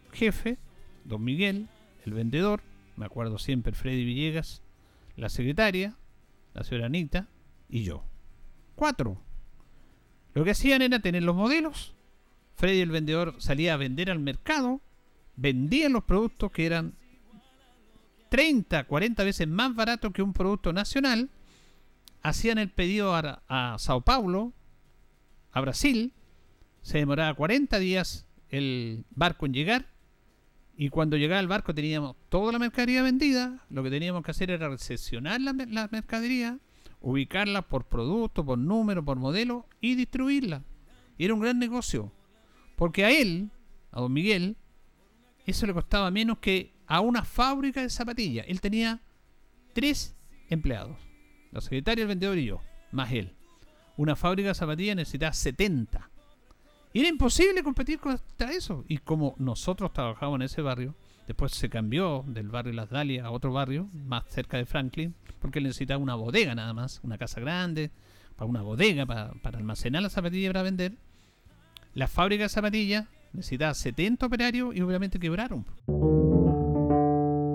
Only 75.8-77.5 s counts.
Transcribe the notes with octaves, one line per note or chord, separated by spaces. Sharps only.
D2
D#3
F2
F2
D3
D#2
D4
D3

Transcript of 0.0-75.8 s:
jefe, don Miguel, el vendedor, me acuerdo siempre Freddy Villegas, la secretaria, la señora Anita y yo. Cuatro. Lo que hacían era tener los modelos. Freddy el vendedor salía a vender al mercado vendían los productos que eran 30, 40 veces más baratos que un producto nacional, hacían el pedido a, Sao Paulo, a Brasil, se demoraba 40 días el barco en llegar, y cuando llegaba el barco teníamos toda la mercadería vendida, lo que teníamos que hacer era recepcionar la, mercadería, ubicarla por producto, por número, por modelo y distribuirla. Era un gran negocio, porque a él, a don Miguel, eso le costaba menos que a una fábrica de zapatillas. Él tenía tres empleados. La secretaria, el vendedor y yo, más él. Una fábrica de zapatillas necesitaba 70. Y era imposible competir contra eso. Y como nosotros trabajábamos en ese barrio, después se cambió del barrio Las Dalias a otro barrio, más cerca de Franklin, porque él necesitaba una bodega nada más, una casa grande, para una bodega, para, para almacenar las zapatillas para vender. La fábrica de zapatillas necesitaba 70 operarios y obviamente quebraron.